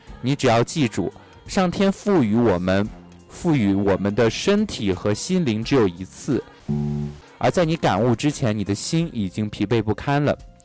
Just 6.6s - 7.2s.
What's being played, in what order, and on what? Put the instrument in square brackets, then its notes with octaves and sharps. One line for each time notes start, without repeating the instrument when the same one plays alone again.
[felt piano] D2